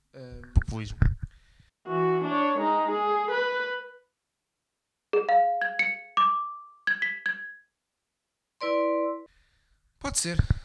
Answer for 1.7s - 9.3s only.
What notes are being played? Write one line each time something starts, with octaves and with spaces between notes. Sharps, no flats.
E3 F#4
D4 C#5
G#3 D#4
G#4
B4
G#4
F5
G#6
C#7
D6
G#6
B6
G#6
E4 B4 D5 C6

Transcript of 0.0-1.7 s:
Ah, Populismo.